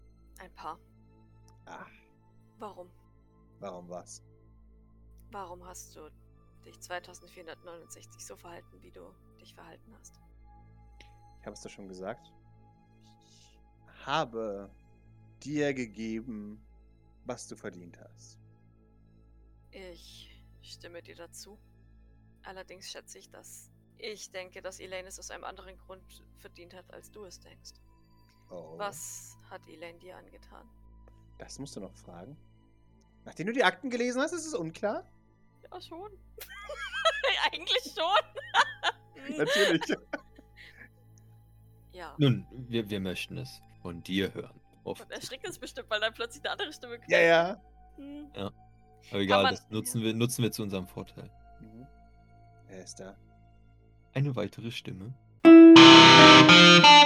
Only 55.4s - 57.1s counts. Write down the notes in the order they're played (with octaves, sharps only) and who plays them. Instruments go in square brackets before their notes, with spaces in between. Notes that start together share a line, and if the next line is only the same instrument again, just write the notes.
[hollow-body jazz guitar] E4
[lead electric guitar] C3 E3
[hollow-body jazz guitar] D#4
[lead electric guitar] F3
D4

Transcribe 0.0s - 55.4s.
Ein paar. Ah, Warum? warum was? Warum hast du dich 2469 so verhalten, wie du dich verhalten hast? Ich habe es doch schon gesagt. Ich habe dir gegeben, was du verdient hast. Ich stimme dir dazu. Allerdings schätze ich, dass ich denke, dass Elaine es aus einem anderen Grund verdient hat, als du es denkst. Oh, Was hat Elaine dir angetan? Das musst du noch fragen. Nachdem du die Akten gelesen hast, ist es unklar? Ja, schon. Eigentlich schon. Natürlich. ja. Nun, wir, wir möchten es von dir hören. Oft. Und erschrickt es bestimmt, weil dann plötzlich eine andere Stimme kommt. ja, ja. Hm. Aber egal, man- das nutzen wir, nutzen wir zu unserem Vorteil. Mhm. Wer ist da? Eine weitere Stimme.